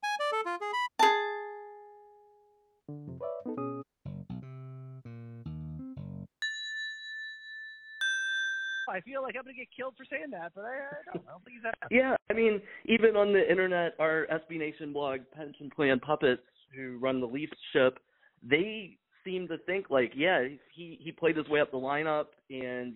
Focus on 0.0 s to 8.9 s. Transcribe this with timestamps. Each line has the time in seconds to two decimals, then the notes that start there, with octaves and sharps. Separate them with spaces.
0.03 G#5
0.20 D5
0.32 A4
0.46 F4
0.61 G#4
0.73 B5
0.99 G#4 A5
2.89 D3
3.07 F2 C3
3.21 B4 C#5 D5 E5
3.46 B3 D#4 A4
3.57 B2 C#4 G#4 D#6
4.05 F#1
4.29 B1
4.42 C3
5.05 A#2
5.45 D#2
5.79 C4
5.96 F#1
6.42 A6
8.01 G6